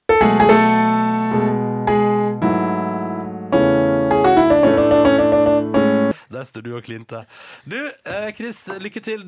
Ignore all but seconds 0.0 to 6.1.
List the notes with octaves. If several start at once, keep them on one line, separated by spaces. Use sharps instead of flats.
A4
B2 F#3 G#3 A3 G#4
G#4
A3 A4
B2 G#3
G#3 G#4
G#2 E3 F#3 A3 E4
E2 C#3 E3 A3 C#4
G#4
F#4
E4
D4
A2 E3 A3 C#4
D4
D4
C#4
D4
D4
D4
A2 G#3 C#4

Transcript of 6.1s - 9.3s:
der står du og klinte. Du, eh, Chris, lykke til.